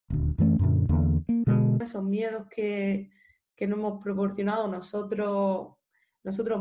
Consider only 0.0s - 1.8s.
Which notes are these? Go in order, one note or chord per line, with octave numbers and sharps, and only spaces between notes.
D#1 D2
F#2 E3 A3 C#4
F#2 A#2 D3
E2 D3 A#3
A#3
B2 D3 G#3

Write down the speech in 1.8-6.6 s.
Esos miedos que, que nos hemos proporcionado nosotros, nosotros